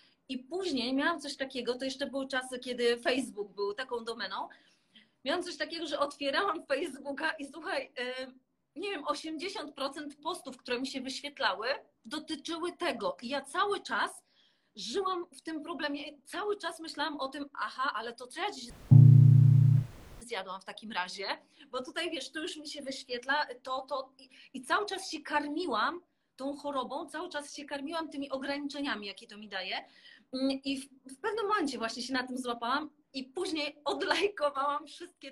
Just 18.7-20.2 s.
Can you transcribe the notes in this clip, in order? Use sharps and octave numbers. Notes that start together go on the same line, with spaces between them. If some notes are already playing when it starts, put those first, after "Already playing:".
A#2 D3